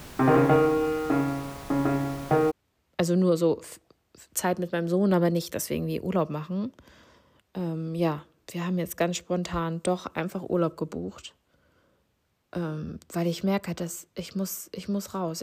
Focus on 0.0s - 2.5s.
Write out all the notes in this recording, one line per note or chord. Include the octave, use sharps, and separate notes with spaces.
C3
D#3
C#3
D#3
C#3
C#3
C#3
D#3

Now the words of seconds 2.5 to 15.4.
also nur so Zeit mit meinem Sohn, aber nicht, dass wir irgendwie Urlaub machen. Ähm, ja, wir haben jetzt ganz spontan doch einfach Urlaub gebucht ähm, weil ich merke, dass ich muss, ich muss raus.